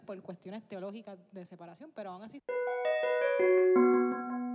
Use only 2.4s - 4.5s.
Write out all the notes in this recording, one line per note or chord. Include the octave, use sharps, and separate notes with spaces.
B4
F#5
D#5
B4
C#5
F#4
F#4
B3
B3
B3
B3